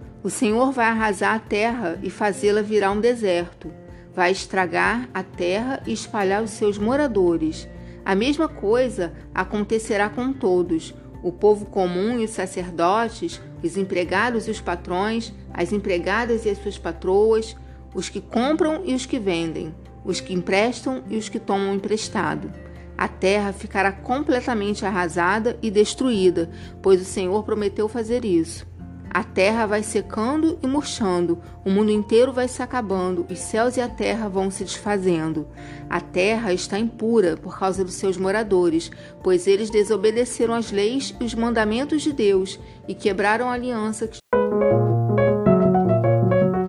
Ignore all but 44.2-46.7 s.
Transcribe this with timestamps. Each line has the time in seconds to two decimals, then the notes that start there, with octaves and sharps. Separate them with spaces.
44.33 G#3 B4
44.51 G#3
44.61 C#5
44.71 A#2
44.90 A#2
45.09 G#3
45.18 C#5
45.27 G#3
45.46 F#3 E5
45.60 E5
45.65 F#3
45.74 F#5
45.85 A#2 E5
46.04 A#2 C#5
46.22 F#3
46.31 C#5
46.42 F#3
46.54 F#4